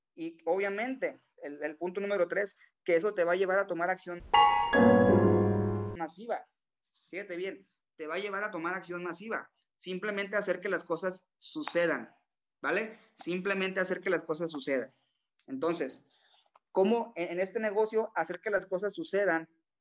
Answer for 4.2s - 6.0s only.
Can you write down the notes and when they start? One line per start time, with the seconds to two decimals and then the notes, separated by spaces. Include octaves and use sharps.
4.34 G#5 A#5 C#6 B6 F7
4.73 G2 A#2 B3 C#4 G#6
5.08 G#2 F#3 G3 F4